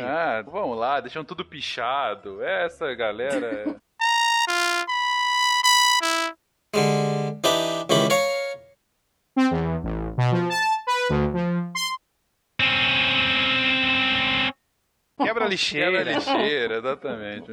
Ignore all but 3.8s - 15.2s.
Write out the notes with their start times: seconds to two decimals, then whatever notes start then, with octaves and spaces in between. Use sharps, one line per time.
4.01 A#5
4.47 F4
4.89 B5
5.64 B5
6.01 E4
6.74 D3 G3 G#3
7.44 E3 D4 D#4 G4 B4
7.90 C#2 D#3 E3 G4 B5
8.10 A#4 C#5 F5 C#6
9.36 C4
9.51 E2
9.83 A1
10.18 B2
10.32 F3
10.49 A5
10.87 B4
11.09 D2
11.34 F3
11.75 C6
12.60 C4 C#4